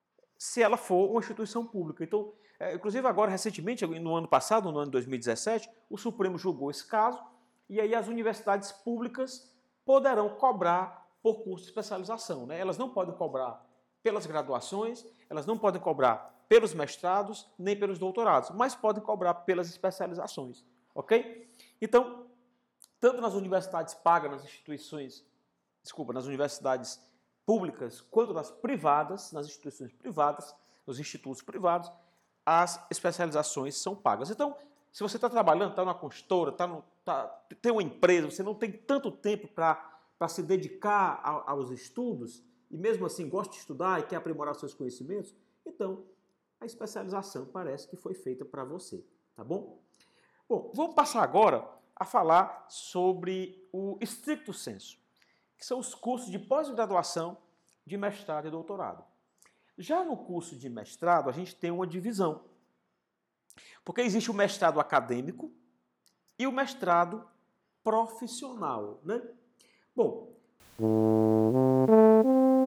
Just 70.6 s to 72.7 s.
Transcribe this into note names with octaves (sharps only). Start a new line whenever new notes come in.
A2
C3
A3
C4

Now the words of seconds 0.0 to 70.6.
se ela for uma instituição pública. Então, é, inclusive agora, recentemente, no ano passado, no ano de 2017, o Supremo julgou esse caso e aí as universidades públicas poderão cobrar por curso de especialização. Né? Elas não podem cobrar pelas graduações, elas não podem cobrar pelos mestrados, nem pelos doutorados, mas podem cobrar pelas especializações, ok? Então, tanto nas universidades pagas, nas instituições, desculpa, nas universidades públicas, quanto nas privadas, nas instituições privadas, nos institutos privados, as especializações são pagas. Então, se você está trabalhando, está numa consultora, tá tá, tem uma empresa, você não tem tanto tempo para se dedicar a, aos estudos, e mesmo assim gosta de estudar e quer aprimorar seus conhecimentos, então a especialização parece que foi feita para você, tá bom? Bom, vamos passar agora a falar sobre o estricto senso, que são os cursos de pós-graduação de mestrado e doutorado. Já no curso de mestrado, a gente tem uma divisão. Porque existe o mestrado acadêmico e o mestrado profissional, né? Bom,